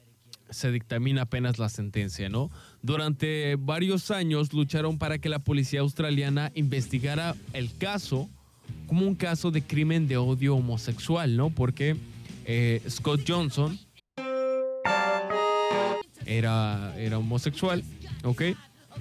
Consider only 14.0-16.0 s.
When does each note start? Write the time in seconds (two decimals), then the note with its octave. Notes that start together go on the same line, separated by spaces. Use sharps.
14.17 C4
14.85 F#3 G3 D5 F5 A5 A#5
15.30 G#4 D#5 A#5
15.71 A#2 G3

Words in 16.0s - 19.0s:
era, era homosexual, ¿ok?